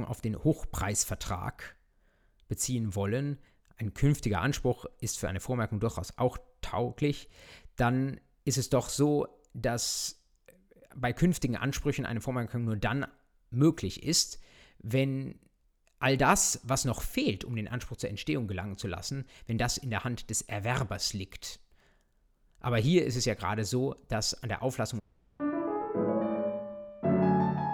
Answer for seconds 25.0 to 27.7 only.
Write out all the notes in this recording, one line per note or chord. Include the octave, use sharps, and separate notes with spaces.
D4
E4
G#4
A4
A2 G#3 B4
C#5
D5
D5
F#2 D3 F#3 A3 E5
G#5
A5
G#5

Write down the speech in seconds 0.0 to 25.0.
auf den Hochpreisvertrag beziehen wollen, ein künftiger Anspruch ist für eine Vormerkung durchaus auch tauglich, dann ist es doch so, dass bei künftigen Ansprüchen eine Vormerkung nur dann möglich ist, wenn all das, was noch fehlt, um den Anspruch zur Entstehung gelangen zu lassen, wenn das in der Hand des Erwerbers liegt. Aber hier ist es ja gerade so, dass an der Auflassung